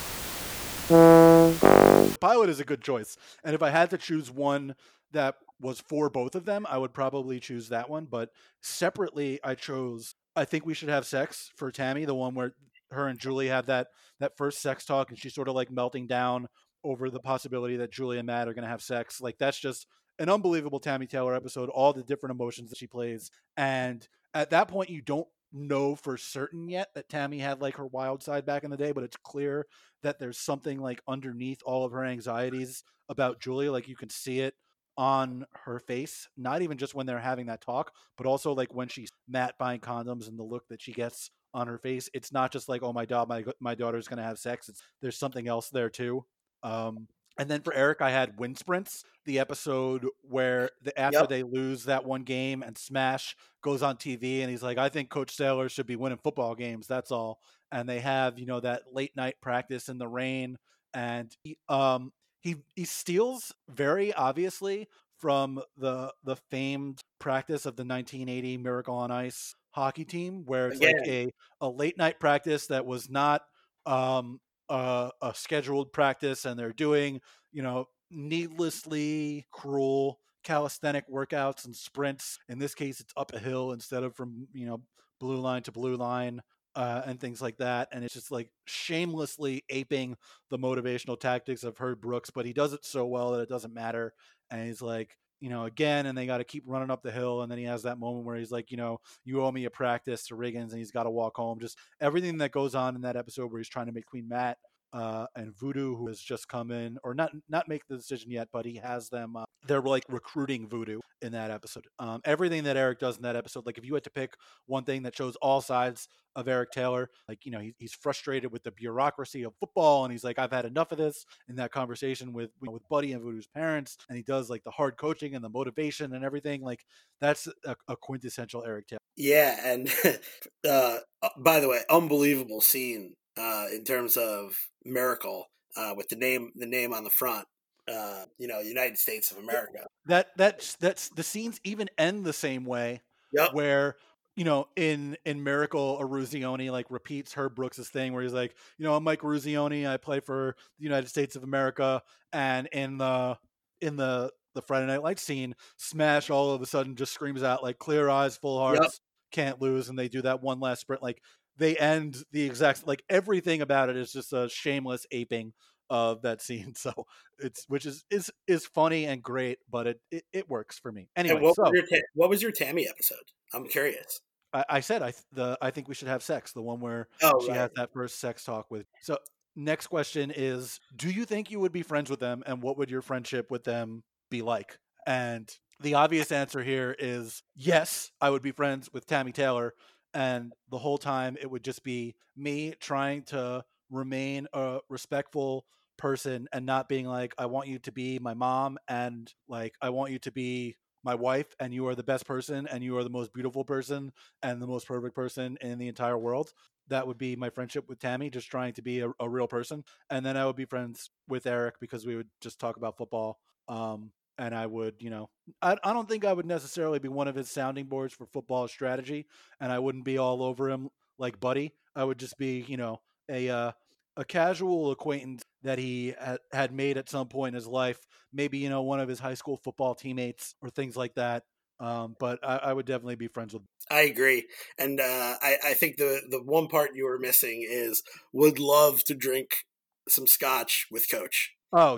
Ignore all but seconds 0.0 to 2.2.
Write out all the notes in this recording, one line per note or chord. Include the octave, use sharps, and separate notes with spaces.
E3
G1